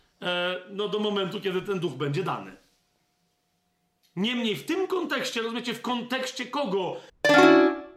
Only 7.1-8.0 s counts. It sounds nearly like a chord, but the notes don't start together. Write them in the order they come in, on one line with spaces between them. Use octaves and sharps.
D5 D4 C#4 F#4 E4